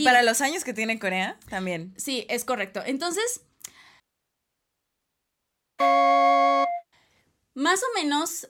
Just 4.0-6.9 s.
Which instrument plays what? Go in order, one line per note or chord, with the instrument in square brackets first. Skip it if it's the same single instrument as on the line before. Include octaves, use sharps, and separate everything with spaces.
[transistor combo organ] C#4 C#5 [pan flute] F5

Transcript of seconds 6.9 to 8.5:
más o menos,